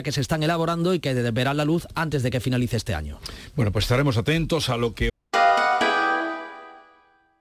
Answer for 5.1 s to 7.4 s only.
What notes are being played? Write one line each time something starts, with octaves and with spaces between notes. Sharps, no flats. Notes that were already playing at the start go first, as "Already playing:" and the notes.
G4 B4 D#5 F5
F#5
E4 G#4 B4 D5 G5